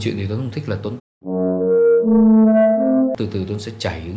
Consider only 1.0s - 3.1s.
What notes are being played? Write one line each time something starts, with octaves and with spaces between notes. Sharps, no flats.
F#2
A#4
A3
E5
C4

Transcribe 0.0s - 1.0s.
chuyện thì Tuấn không thích là Tuấn